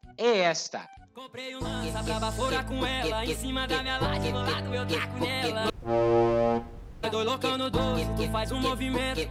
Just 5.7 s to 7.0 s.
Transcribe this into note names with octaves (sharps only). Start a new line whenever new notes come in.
A#2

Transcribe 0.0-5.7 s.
é esta. Comprei um lança pra baforar com ela. Em cima da minha laje, do lado eu taco nela.